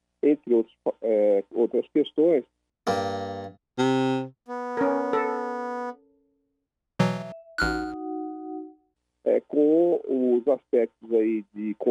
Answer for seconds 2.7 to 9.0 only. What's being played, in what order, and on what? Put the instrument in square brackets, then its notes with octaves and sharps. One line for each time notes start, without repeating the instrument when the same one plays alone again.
[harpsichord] G2 A#3
[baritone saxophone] C3
[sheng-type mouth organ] B3
[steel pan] C#4 A#4
A4
[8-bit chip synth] B2 E3 F#3 [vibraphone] E5
[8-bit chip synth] A1 F6 F#6 [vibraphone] D#4 F#4 F#5